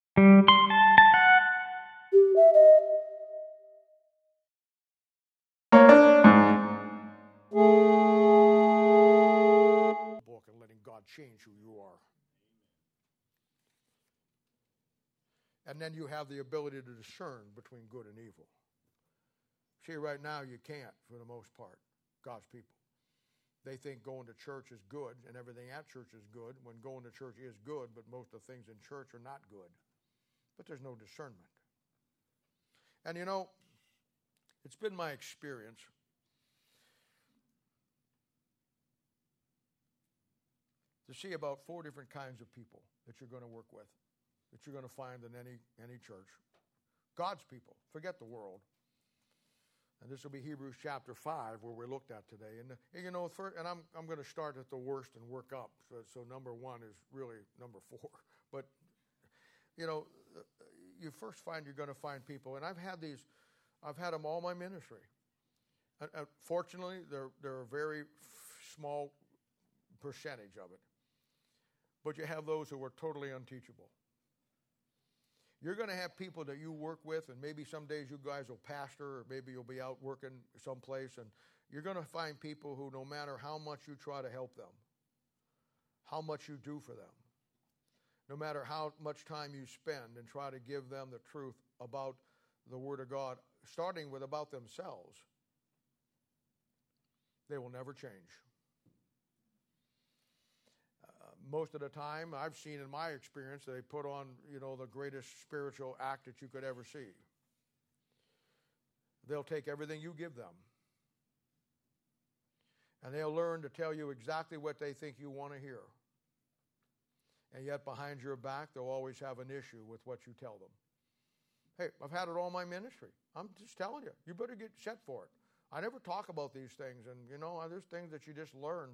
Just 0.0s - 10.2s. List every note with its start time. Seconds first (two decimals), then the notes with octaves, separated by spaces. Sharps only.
0.17 G3
0.48 C6
0.70 A5
0.98 A5
1.14 F#5
2.13 G4
2.36 E5
2.54 D#5
5.72 A#3 C#5
5.89 D4
6.24 G#2
7.54 A3 G#4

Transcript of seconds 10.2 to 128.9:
book and letting God change who you are. Amen. And then you have the ability to discern between good and evil. See, right now you can't for the most part, God's people. They think going to church is good and everything at church is good when going to church is good, but most of the things in church are not good. But there's no discernment. And you know, it's been my experience to see about four different kinds of people that you're going to work with, that you're going to find in any, any church. God's people, forget the world. And this will be Hebrews chapter 5, where we looked at today. And, you know, and I'm, I'm going to start at the worst and work up. So, so number one is really number four. But, you know, uh, you first find you're going to find people, and I've had these I've had them all my ministry. Fortunately, they're, they're a very small percentage of it. But you have those who are totally unteachable. You're going to have people that you work with, and maybe some days you guys will pastor, or maybe you'll be out working someplace, and you're going to find people who, no matter how much you try to help them, how much you do for them, no matter how much time you spend and try to give them the truth about the Word of God, starting with about themselves, they will never change. Uh, most of the time, I've seen in my experience, they put on, you know, the greatest spiritual act that you could ever see. They'll take everything you give them. And they'll learn to tell you exactly what they think you want to hear. And yet, behind your back, they'll always have an issue with what you tell them. Hey, I've had it all my ministry. I'm just telling you, you better get set for it. I never talk about these things, and you know, there's things that you just learn,